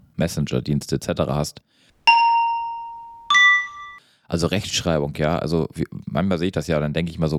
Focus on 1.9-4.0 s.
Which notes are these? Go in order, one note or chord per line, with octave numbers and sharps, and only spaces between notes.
A#5
D6 B6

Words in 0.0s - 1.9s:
Messenger-Dienste etc. hast,